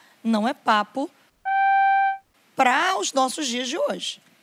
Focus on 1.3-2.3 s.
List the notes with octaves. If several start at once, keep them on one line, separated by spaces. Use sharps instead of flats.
G5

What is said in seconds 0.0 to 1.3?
não é papo